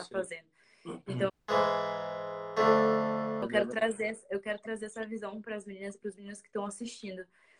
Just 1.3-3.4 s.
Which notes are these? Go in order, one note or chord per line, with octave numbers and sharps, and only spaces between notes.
G#2 E3 G#3
F2 D3 A3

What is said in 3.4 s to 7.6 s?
eu quero trazer, eu quero trazer essa visão para as meninas, para os meninos que estão assistindo,